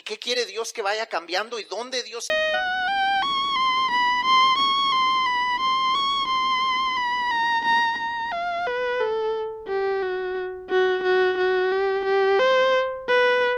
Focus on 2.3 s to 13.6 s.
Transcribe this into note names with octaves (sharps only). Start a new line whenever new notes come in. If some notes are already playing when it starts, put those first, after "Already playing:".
Already playing: D#5
F#5
G5
C#6
C6
B5
C6
C#6
C6
B5
C6
C#6
C6
B5
A#5
A#5
A#5
F5
B4
A4
G4
F#4
F#4
F#4
F#4
G4
G4
C5
B4